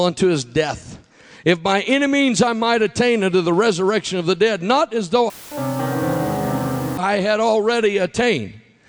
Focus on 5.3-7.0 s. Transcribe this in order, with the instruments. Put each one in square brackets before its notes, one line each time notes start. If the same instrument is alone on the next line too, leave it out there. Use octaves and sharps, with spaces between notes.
[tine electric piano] D4
[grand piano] C3 [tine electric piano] C#4
[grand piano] D#3 [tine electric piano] B3
[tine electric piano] B3
[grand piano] E2 [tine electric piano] C4
[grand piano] G#3
C3
D#3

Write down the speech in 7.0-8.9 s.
I had already attained,